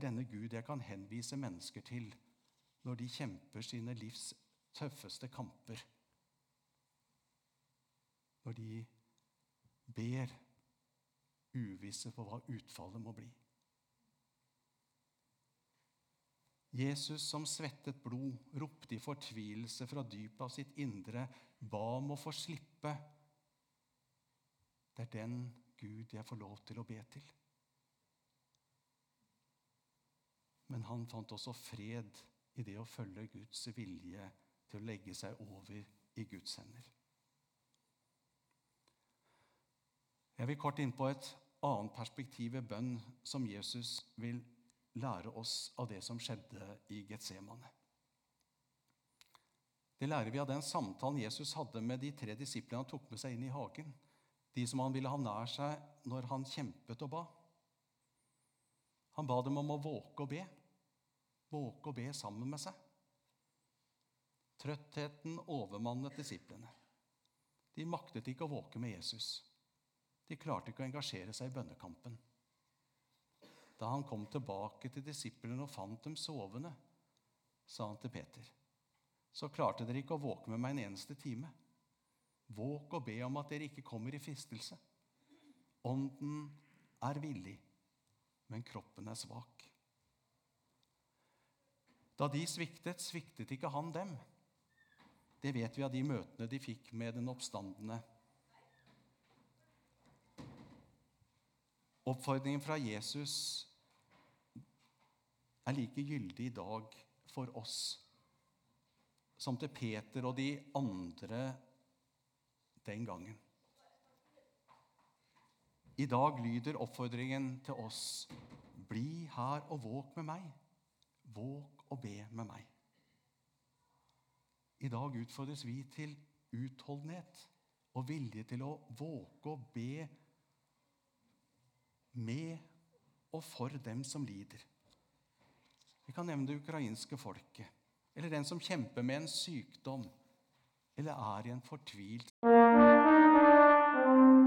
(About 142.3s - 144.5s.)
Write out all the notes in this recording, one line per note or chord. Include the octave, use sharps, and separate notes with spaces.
A#3
D4
D#4
D4
C4